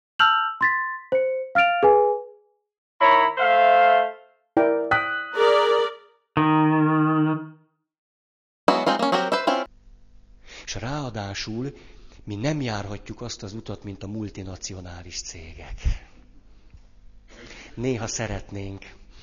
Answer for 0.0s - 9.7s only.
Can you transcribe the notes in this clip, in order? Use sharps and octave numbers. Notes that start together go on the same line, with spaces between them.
A5 E6 F6 G6 F7 F#7
C6 A6 B6
C5 C#7
F5 F6 A6 D7 F7
G#4 B4 G#5
D#3 E4 C#5 A#5 B5
A3 C5 E5 F5
E4 A#4 D5 G5
G5 D#6 F#6 B6
G#4 A#4 D5
D#3
F#3 G#3 B3 E4 F#4
G#3 C4 D#4 F4
A#3 C#4
F#3 C4 F#4 G4 A#4
B4 C5 E5
C4 C#4 E4 F4